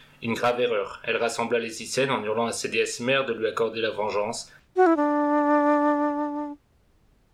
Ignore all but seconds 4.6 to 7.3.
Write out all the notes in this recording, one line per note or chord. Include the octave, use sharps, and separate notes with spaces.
F#4
E4
D4